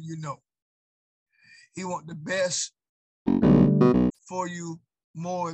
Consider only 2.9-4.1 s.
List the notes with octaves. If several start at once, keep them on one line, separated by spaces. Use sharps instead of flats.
F#1
B1 D3 G3 A3
B2
B1